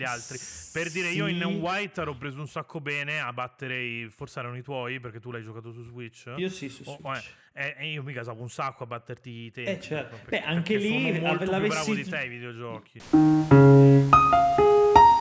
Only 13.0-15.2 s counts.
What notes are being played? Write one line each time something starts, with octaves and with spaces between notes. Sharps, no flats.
D#3
C#3
D#6
F5
G#4
A#5